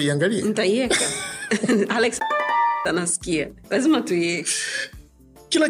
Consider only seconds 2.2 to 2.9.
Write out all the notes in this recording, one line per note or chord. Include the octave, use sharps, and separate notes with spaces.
A5
D5
B5
A#5